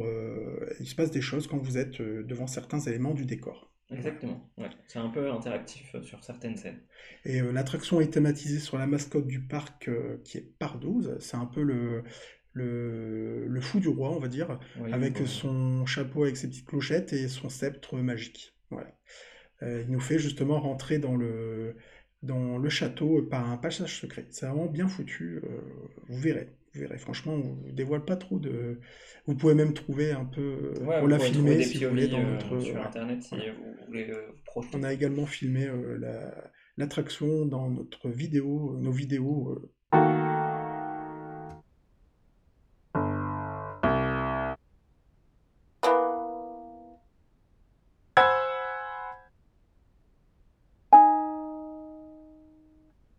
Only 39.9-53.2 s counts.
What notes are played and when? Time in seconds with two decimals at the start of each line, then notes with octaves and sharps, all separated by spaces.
39.92 D#3 A3 A#3 F#4 A4
42.95 G1
43.83 C2
45.83 E3 A#3 B3
48.17 C5 F#5 G#5 B5 E6 G#6
50.93 D#4 G#5